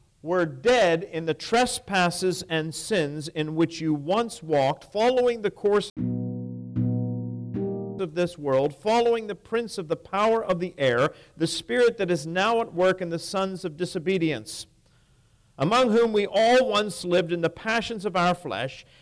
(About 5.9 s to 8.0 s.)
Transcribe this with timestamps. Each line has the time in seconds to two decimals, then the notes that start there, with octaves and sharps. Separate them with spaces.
5.97 A#2 F#3 B3 D#4
6.76 A#2 F#3 B3 D#4
7.54 G3 A#3 D#4 G4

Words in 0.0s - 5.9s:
were dead in the trespasses and sins in which you once walked, following the course